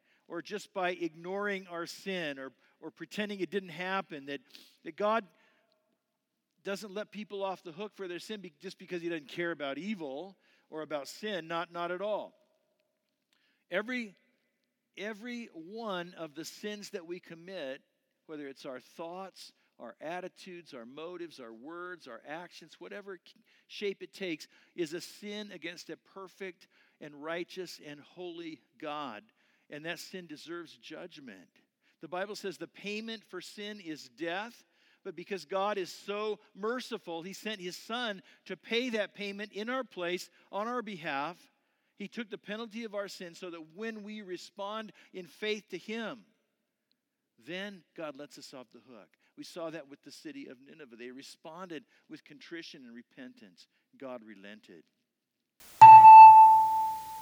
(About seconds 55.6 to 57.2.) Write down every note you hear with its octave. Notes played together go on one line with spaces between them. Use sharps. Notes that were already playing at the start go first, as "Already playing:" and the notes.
A5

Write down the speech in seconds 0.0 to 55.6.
or just by ignoring our sin or, or pretending it didn't happen. That, that God doesn't let people off the hook for their sin just because He doesn't care about evil or about sin, not, not at all. Every, every one of the sins that we commit, whether it's our thoughts, our attitudes, our motives, our words, our actions, whatever shape it takes, is a sin against a perfect and righteous and holy God. And that sin deserves judgment. The Bible says the payment for sin is death, but because God is so merciful, He sent His Son to pay that payment in our place on our behalf. He took the penalty of our sin so that when we respond in faith to Him, then God lets us off the hook. We saw that with the city of Nineveh. They responded with contrition and repentance. God relented.